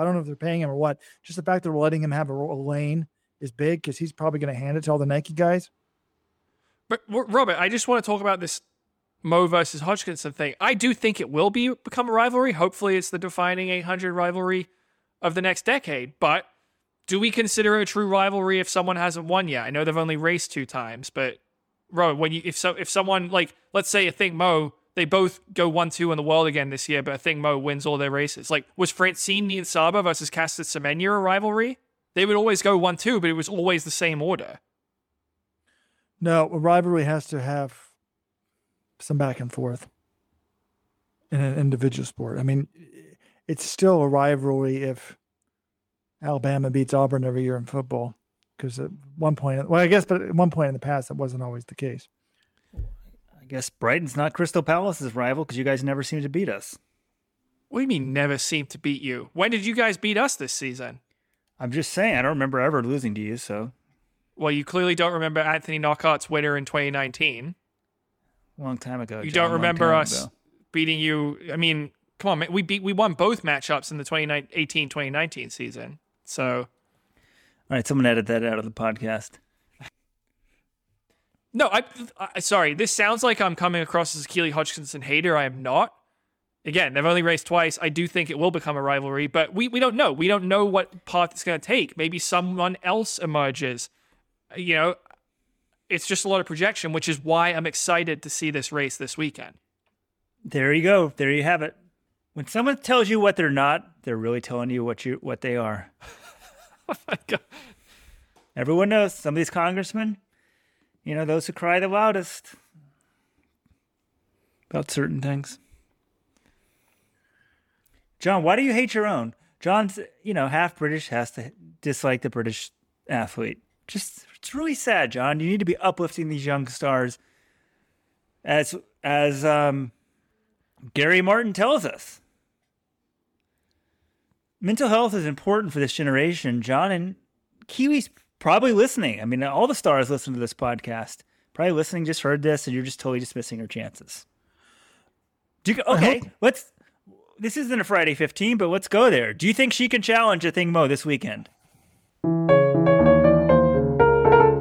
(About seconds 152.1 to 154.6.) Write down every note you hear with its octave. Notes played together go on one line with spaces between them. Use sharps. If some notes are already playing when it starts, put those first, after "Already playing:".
E3
C#3 C#5
E3
C#5
D#2
C#5
E3 D5
D#2 C5
C#3
C#2 A#4
C#2 A4
A#4
A4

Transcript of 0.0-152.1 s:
I don't know if they're paying him or what. Just the fact that they're letting him have a, a lane is big because he's probably going to hand it to all the Nike guys. But Robert, I just want to talk about this Mu versus Hodgkinson thing. I do think it will be become a rivalry. Hopefully, it's the defining 800 rivalry of the next decade. But do we consider a true rivalry if someone hasn't won yet? I know they've only raced two times, but Robert, when you if so if someone like let's say Athing Mu, they both go one two in the world again this year, but I think Mu wins all their races. Like was Francine Niyonsaba versus Caster Semenya a rivalry? They would always go one two, but it was always the same order. No, a rivalry has to have some back and forth in an individual sport. I mean, it's still a rivalry if Alabama beats Auburn every year in football. Because at one point, well, I guess, but at one point in the past, that wasn't always the case. I guess Brighton's not Crystal Palace's rival because you guys never seem to beat us. What do you mean never seem to beat you? When did you guys beat us this season? I'm just saying, I don't remember ever losing to you, so Well, you clearly don't remember Anthony Knockaert's winner in 2019. long time ago. You John, don't remember us ago. beating you. I mean, come on, man. We beat we won both matchups in the 2018-2019 season. So, All right, someone edit that out of the podcast. No, I, I sorry. This sounds like I'm coming across as a Keely Hodgkinson hater. I am not. Again, they've only raced twice. I do think it will become a rivalry, but we, we don't know. We don't know what path it's going to take. Maybe someone else emerges. You know, it's just a lot of projection, which is why I'm excited to see this race this weekend. There you go. There you have it. When someone tells you what they're not, they're really telling you what you what they are. oh Everyone knows some of these congressmen, you know, those who cry the loudest about certain things. John, why do you hate your own? John's, you know, half British, has to dislike the British athlete. Just it's really sad, John. You need to be uplifting these young stars as as um Gary Martin tells us. Mental health is important for this generation, John, and Kiwi's probably listening. I mean, all the stars listen to this podcast. Probably listening, just heard this, and you're just totally dismissing her chances. Do you, okay, let's. This isn't a Friday 15, but let's go there. Do you think she can challenge Athing Mu this weekend?